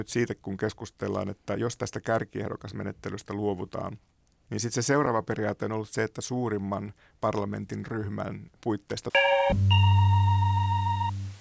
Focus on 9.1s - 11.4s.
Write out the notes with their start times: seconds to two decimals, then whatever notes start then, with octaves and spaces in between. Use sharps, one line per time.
9.15 C#5 G5 A#5
9.50 G2
9.71 A#5